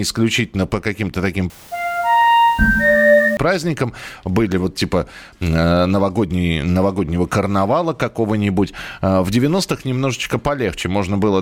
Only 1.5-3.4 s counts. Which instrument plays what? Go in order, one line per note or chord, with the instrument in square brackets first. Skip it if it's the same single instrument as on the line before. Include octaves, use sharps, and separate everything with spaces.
[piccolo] F5
A#5
[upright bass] A3 [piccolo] G6
[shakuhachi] D5 [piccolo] A#6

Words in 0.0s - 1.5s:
исключительно по каким-то таким